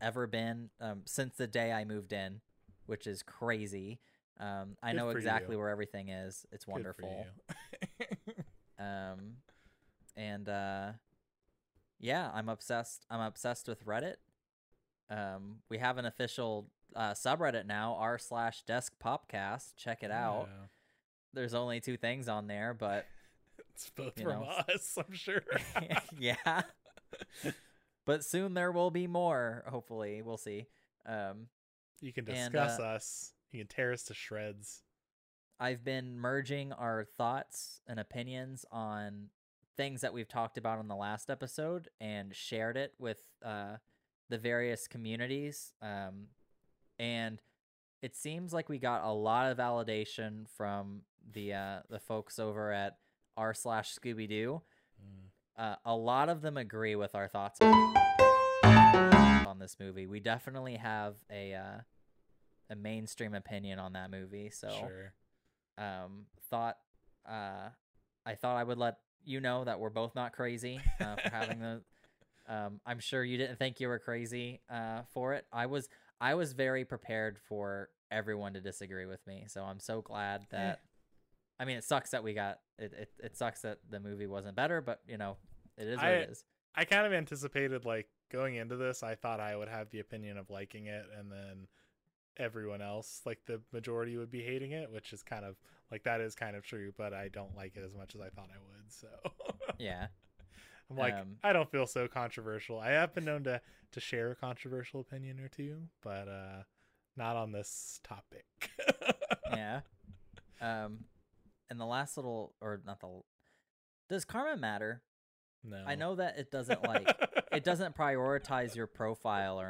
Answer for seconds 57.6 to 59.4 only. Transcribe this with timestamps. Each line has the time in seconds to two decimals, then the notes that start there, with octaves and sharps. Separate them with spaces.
57.61 A3
57.73 B5
57.95 G5
58.19 C5
58.63 A1
58.76 A5
58.94 F#3
59.12 C#2